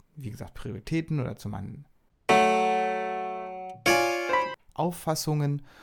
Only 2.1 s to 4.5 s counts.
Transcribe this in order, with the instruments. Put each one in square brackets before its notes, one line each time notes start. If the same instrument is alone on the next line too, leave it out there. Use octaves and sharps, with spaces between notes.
[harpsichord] F#3 [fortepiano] A3
[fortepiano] F4 G#5 [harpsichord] C#5 D5
[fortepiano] C5 B5